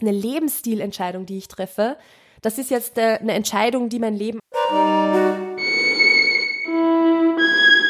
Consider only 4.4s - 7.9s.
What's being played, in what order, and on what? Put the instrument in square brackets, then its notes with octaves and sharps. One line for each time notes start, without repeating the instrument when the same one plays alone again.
[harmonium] B4 C5 D5 [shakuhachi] A#5
[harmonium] G3 D#4 D5
[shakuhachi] F#4
[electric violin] C#7
E4
G#6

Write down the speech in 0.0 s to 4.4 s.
eine Lebensstilentscheidung, die ich treffe. Das ist jetzt äh, eine Entscheidung, die mein Leben